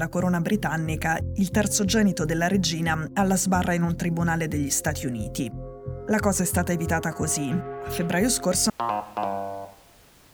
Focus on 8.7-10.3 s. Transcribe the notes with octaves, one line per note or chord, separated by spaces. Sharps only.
A#2
G#2
G#2
G2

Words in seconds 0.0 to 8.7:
la corona britannica, il terzogenito della regina alla sbarra in un tribunale degli Stati Uniti. La cosa è stata evitata così. A febbraio scorso